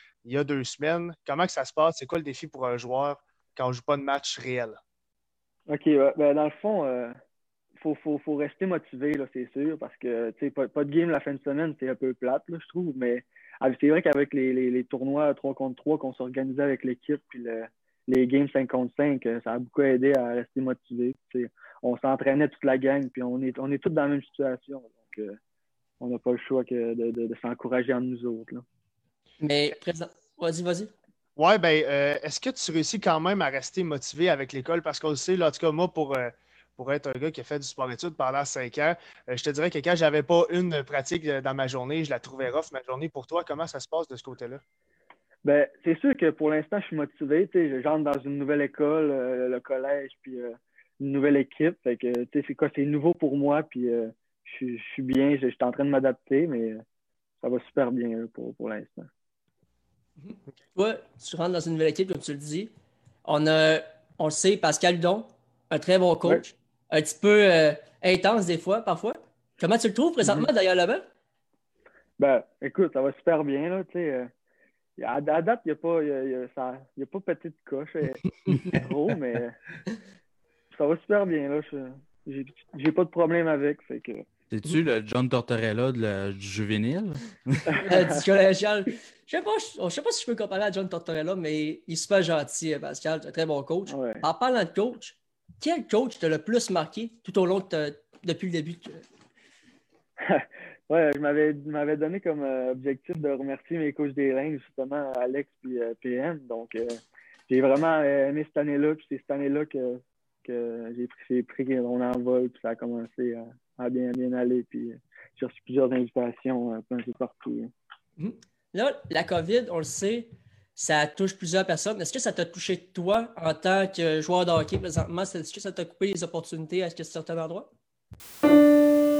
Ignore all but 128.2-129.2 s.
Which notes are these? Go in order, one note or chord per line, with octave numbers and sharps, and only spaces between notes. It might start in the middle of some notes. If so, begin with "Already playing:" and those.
D4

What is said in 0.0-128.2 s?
il y a deux semaines. Comment que ça se passe? C'est quoi le défi pour un joueur quand on ne joue pas de match réel? OK. Ben, dans le fond, il faut, rester motivé, c'est sûr, parce que pas, pas de game la fin de semaine, c'est un peu plate, je trouve, mais c'est vrai qu'avec les, tournois 3 contre 3 qu'on s'organisait avec l'équipe, puis les games 5 contre 5, euh, ça a beaucoup aidé à rester motivé. on s'entraînait toute la gang, puis on est, on est tous dans la même situation. Donc, euh, on n'a pas le choix que de, s'encourager entre nous autres. Mais, présent... vas-y, vas-y. Ouais, ben, euh, est-ce que tu réussis quand même à rester motivé avec l'école? Parce qu'on le sait, là, en tout cas, moi, pour pour être un gars qui a fait du sport-études pendant cinq ans. Euh, je te dirais que quand j'avais pas une pratique euh, dans ma journée, je la trouvais rough ma journée. Pour toi, comment ça se passe de ce côté-là? Ben, c'est sûr que pour l'instant, je suis motivé. J'entre dans une nouvelle école, euh, le collège, puis une nouvelle équipe. Fait que, c'est quoi, c'est nouveau pour moi, puis je, suis bien, je, suis en train de m'adapter, mais ça va super bien pour, pour l'instant. Toi, tu rentres dans une nouvelle équipe, comme tu le dis. On a on le sait, Pascal Don, un très bon coach, un petit peu euh, intense des fois, parfois. Comment tu le trouves présentement derrière la main? Ben, écoute, ça va super bien, là, tu sais. Euh, à, date, il n'y a, pas, y a, y a pas petite coche, gros, mais ça va super bien, là. J'ai pas de problème avec, fait que... T'es-tu le John Tortorella de du juvénile? Euh, du collégial. Je sais pas, je sais pas si je peux comparer à John Tortorella, mais il est super gentil, euh, Pascal. C'est un très bon coach. En parlant de coach, quel coach t'a le plus marqué tout au long de depuis le début? ouais, je m'avais donné comme euh, objectif de remercier mes coachs des lignes, justement, Alex et PM. Donc, j'ai vraiment aimé cette année-là. Puis c'est cette année-là que, que j'ai pris, pris mon envol. Puis ça a commencé à bien, bien aller. Puis euh, j'ai reçu plusieurs invitations un peu partout. Mhm. Là, la COVID, on le sait, ça touche plusieurs personnes. Est-ce que ça t'a touché toi en tant que joueur de hockey présentement? Est-ce que ça t'a coupé les opportunités à certains endroits?